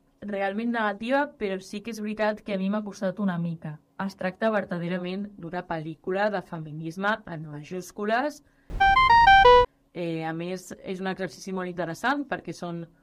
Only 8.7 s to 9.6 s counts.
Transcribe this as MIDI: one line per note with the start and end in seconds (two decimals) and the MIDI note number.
8.81 8.93 79
8.96 9.08 84
9.10 9.23 82
9.27 9.40 79
9.45 9.61 71